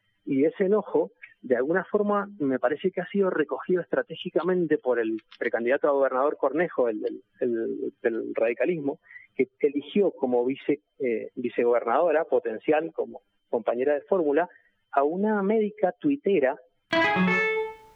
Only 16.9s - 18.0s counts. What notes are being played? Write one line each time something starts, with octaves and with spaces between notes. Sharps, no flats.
E4
G#4
F#3
A4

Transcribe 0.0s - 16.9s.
y ese enojo, de alguna forma, me parece que ha sido recogido estratégicamente por el precandidato a gobernador Cornejo, el, del radicalismo, que eligió como vice eh, vicegobernadora potencial, como compañera de fórmula, a una médica tuitera